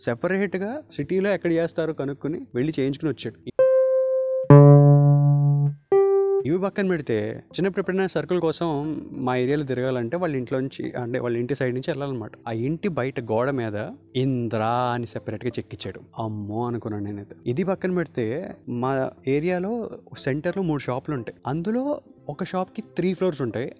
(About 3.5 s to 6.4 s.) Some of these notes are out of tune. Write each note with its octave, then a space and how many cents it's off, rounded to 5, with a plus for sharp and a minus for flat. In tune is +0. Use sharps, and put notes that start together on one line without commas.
C5 +0
D3 -40
G4 +0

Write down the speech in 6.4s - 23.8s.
ఇవి పక్కన పెడితే చిన్నప్పుడు ఎప్పుడైనా సర్కిల్ కోసం మా ఏరియాలో తిరగాలంటే వాళ్ళ ఇంట్లోంచి అంటే వాళ్ళ ఇంటి సైడ్ నుంచి వెళ్ళాలన్నమాట. ఆ ఇంటి బయట గోడ మీద ఇంద్రా అని సెపరేట్గా చెక్కిచ్చాడు అమ్మో అనుకున్నాను నేనైతే. ఇది పక్కన పెడితే మా ఏరియాలో సెంటర్లో మూడు షాపులు ఉంటాయి. అందులో ఒక షాప్కి త్రీ ఫ్లోర్స్ ఉంటాయి.